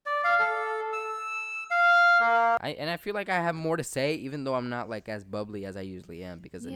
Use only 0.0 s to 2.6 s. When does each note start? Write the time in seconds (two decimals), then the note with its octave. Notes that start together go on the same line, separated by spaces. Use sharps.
0.06 D5
0.24 F5
0.39 A4
0.93 E6
1.71 F5
2.20 A#3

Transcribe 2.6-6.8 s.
I and I feel like I have more to say, even though I'm not like as bubbly as I usually am, because Yeah.